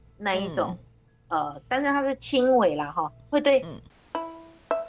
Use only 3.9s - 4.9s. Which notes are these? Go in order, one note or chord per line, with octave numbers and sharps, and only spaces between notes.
E4
E5